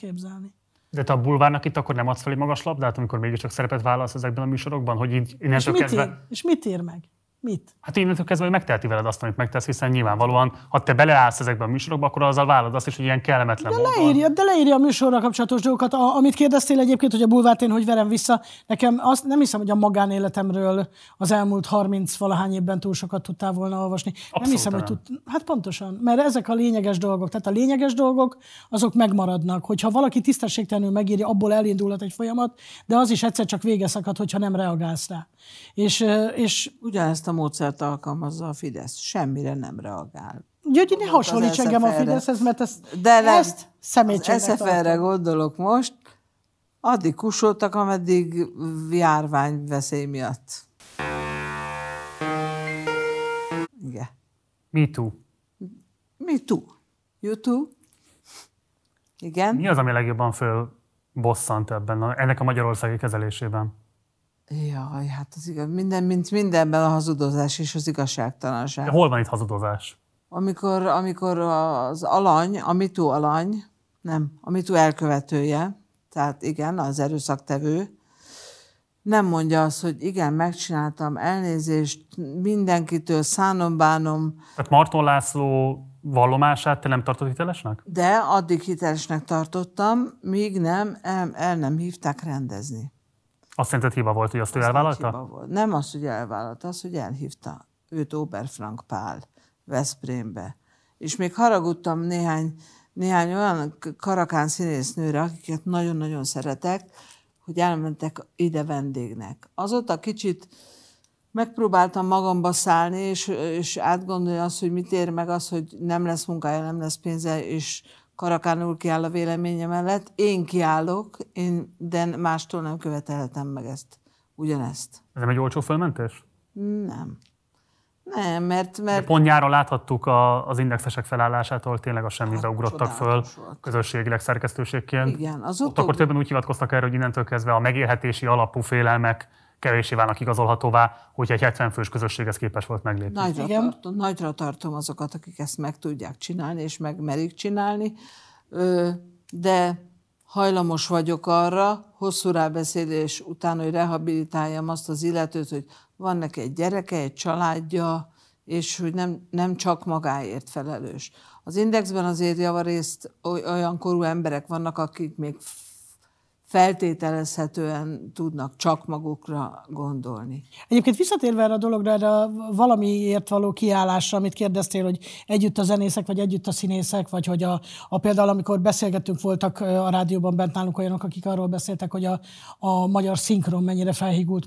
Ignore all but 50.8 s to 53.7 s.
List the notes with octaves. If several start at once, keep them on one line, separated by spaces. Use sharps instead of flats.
D2
D#3
C7
A#4
E3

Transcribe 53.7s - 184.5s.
Igen. Me too. Mi tú? You too? Igen. Mi az, ami legjobban föl bosszant ebben, a, ennek a magyarországi kezelésében? Jaj, hát az igaz. Minden, mint mindenben a hazudozás és az igazságtalanság. De hol van itt hazudozás? Amikor, amikor az alany, a mitú alany, nem, a mitú elkövetője, tehát igen, az erőszaktevő, nem mondja azt, hogy igen, megcsináltam, elnézést mindenkitől, szánom, bánom, Tehát Marton László vallomását te nem tartod hitelesnek? de addig hitelesnek tartottam, míg nem, el, el nem hívták rendezni. Azt szerinted hiba volt, hogy azt ő Hiba elvállalta? volt. Nem az, hogy elvállalta, az, hogy elhívta őt Oberfrank Pál Veszprémbe. És még haragudtam néhány, néhány olyan karakán színésznőre, akiket nagyon-nagyon szeretek, hogy elmentek ide vendégnek. Azóta kicsit megpróbáltam magamba szállni, és, és átgondolni azt, hogy mit ér meg az, hogy nem lesz munkája, nem lesz pénze, és karakánul kiáll a véleménye mellett. Én kiállok, én, de mástól nem követelhetem meg ezt. Ugyanezt. Ez nem egy olcsó fölmentés? Nem. Nem, mert, De mert pont nyáron láthattuk a, az indexesek felállásától, tényleg a semmibe Hát, ugrottak föl volt. közösségileg szerkesztőségként. Igen, az Ott utóbbi- akkor többen úgy hivatkoztak erre, hogy innentől kezdve a megélhetési alapú félelmek kevésé válnak igazolhatóvá, hogyha egy 70 fős közösséghez képes volt meglépni. Nagyra, Igen. tartom, nagyra tartom azokat, akik ezt meg tudják csinálni, és megmerik csinálni, de hajlamos vagyok arra, hosszú rábeszélés után, hogy rehabilitáljam azt az illetőt, hogy van neki egy gyereke, egy családja, és hogy nem, nem csak magáért felelős. Az Indexben azért javarészt oly- olyan korú emberek vannak, akik még feltételezhetően tudnak csak magukra gondolni. Egyébként visszatérve erre a dologra, erre a valamiért való kiállásra, amit kérdeztél, hogy együtt a zenészek, vagy együtt a színészek, vagy hogy a, a például, amikor beszélgettünk, voltak a rádióban bent nálunk olyanok, akik arról beszéltek, hogy a, a magyar szinkron mennyire felhígult,